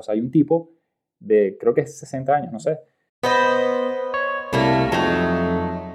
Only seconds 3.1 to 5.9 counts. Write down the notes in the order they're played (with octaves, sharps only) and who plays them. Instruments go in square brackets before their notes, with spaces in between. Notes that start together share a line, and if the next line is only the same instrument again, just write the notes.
[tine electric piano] B3 [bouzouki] B4 C5 D#5
[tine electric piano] C#5
[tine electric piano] C2 [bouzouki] G3 A3 A#3
[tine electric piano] F2 [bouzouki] F#3 A3 D#4